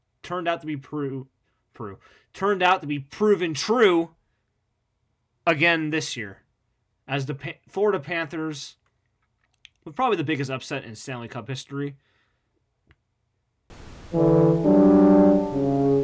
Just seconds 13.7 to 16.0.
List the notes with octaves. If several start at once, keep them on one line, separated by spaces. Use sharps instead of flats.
D3 E3
F#3 G3 D4
C#3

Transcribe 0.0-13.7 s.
turned out to be pro- pro- turned out to be proven true again this year. As the pa- Florida Panthers, with probably the biggest upset in Stanley Cup history,